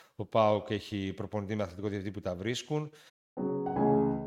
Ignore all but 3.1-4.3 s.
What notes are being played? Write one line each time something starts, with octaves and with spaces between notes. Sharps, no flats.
C#3 F#3 B3
F#5
C#2 C#3 E3 A3 C#4 G#5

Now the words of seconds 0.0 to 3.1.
ο Πάοκ έχει προπονητή με αθλητικό διευθυντή που τα βρίσκουν,